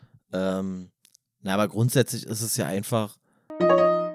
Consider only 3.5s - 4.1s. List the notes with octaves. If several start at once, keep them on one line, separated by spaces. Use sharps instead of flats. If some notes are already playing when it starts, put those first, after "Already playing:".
Already playing: D#4
F3 D#5
C#5
D#5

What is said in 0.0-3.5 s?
Ähm, na, aber grundsätzlich ist es ja einfach,